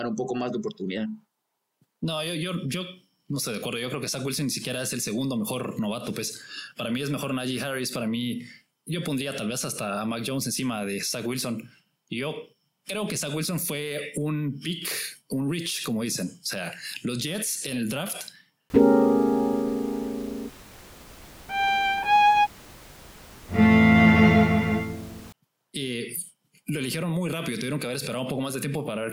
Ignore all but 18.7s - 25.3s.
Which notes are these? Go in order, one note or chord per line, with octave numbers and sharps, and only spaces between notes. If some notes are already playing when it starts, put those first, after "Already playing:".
A3 B3 C#4 G4 G#4 A#4
G5
G#5
F2 A2 E3 A3 F5